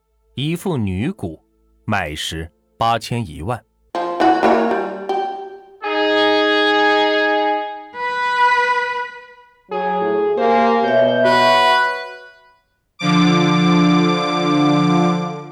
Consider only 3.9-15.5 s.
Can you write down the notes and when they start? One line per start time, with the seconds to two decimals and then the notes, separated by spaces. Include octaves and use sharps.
3.95 F3
4.20 E3 E4 F#4
4.43 E3 A#3 C#5
4.71 G3
5.09 G4
5.84 D#4 G#4
7.97 B4
9.71 F#3 G#4
10.01 A2
10.38 A#3 G4 C5 G#5
10.84 B2 C#5 E5 G6
11.25 F#4 B4
12.99 D3 F3 D6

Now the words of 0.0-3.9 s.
一副女骨，买时八千一万，